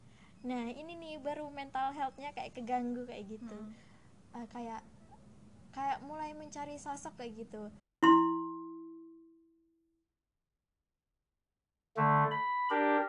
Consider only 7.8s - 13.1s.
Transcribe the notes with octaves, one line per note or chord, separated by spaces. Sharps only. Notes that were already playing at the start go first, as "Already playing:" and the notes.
E4 C6
D3 A3
B5
D4 G4 A#4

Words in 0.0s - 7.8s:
nah ini nih baru mental healthnya kayak keganggu kayak gitu. Eh, kayak kayak mulai mencari sosok kayak gitu.